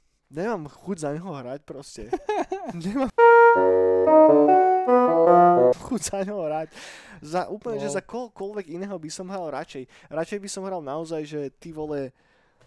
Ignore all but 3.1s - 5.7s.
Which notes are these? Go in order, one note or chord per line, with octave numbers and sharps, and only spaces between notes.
A#4
F#2
D#4
D3
F#4
B3
E3
F3
B2